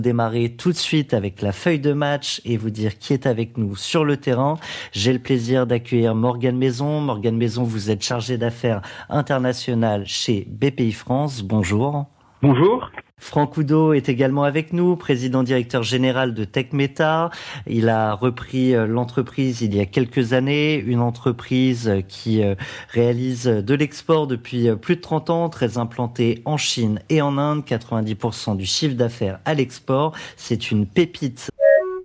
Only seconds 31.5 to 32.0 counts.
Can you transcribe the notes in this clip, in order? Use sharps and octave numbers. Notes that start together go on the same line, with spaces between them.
C#5 D#5
F#4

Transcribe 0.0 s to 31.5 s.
démarrer tout de suite avec la feuille de match et vous dire qui est avec nous sur le terrain. J'ai le plaisir d'accueillir Morgane Maison. Morgane Maison, vous êtes chargée d'affaires internationales chez BPI France. Bonjour. Bonjour. Franck Oudot est également avec nous, président directeur général de TechMeta. Il a repris euh, l'entreprise il y a quelques années, une entreprise qui euh, réalise de l'export depuis euh, plus de 30 ans, très implantée en Chine et en Inde, 90% du chiffre d'affaires à l'export. C'est une pépite